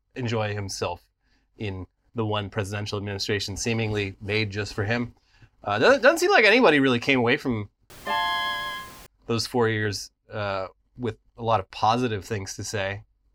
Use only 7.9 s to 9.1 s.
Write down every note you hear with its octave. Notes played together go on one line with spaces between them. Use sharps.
D5 F5 A5 C6 G#6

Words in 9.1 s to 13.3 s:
those four years uh, with a lot of positive things to say.